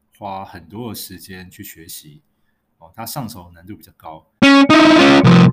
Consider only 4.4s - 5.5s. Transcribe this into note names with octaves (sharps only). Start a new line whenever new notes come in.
C#4
D#4 E4
C#4 F4
C2 F3